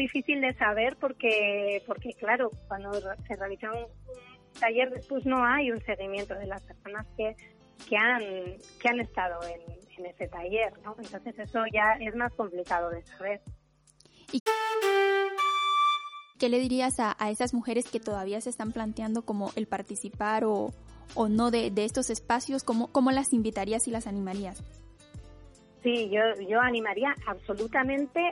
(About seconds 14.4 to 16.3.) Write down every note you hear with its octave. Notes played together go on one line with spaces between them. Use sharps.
A4
G4
D6